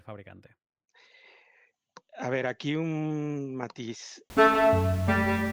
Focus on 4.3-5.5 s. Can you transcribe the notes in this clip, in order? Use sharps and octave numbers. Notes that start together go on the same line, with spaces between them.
A3 C#4
A3
F#2
G3 A3
G3